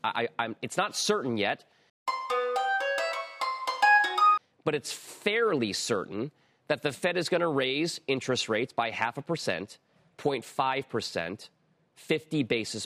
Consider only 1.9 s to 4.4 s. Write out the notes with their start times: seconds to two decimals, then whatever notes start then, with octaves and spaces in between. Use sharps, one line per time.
2.08 C6
2.30 B3
2.56 G5
2.80 C#5
2.98 E5
3.13 C#6
3.41 C6
3.67 C6
3.82 G#5
4.04 F#4
4.18 D#6